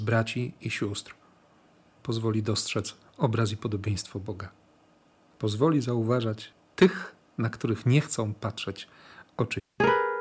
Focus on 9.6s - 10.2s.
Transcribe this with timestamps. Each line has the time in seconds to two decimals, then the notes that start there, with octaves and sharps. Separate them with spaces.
9.80 G#4
9.84 A#4
9.87 B4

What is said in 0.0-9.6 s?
braci i sióstr pozwoli dostrzec obraz i podobieństwo Boga. Pozwoli zauważać tych, na których nie chcą patrzeć oczy